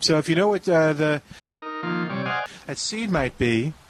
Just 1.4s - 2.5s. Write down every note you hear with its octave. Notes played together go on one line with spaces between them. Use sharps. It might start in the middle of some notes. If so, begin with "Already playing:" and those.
D#4 A#4
D#3 F3 A#3 F4
C3 G3 C#5 D5
C5 D5 D#5 F5 F#5 G#5